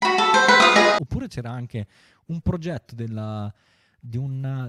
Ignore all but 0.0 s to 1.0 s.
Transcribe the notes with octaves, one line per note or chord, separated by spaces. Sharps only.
F#4 B5
A4
C5
B4
F4 D#6
G#4 D#5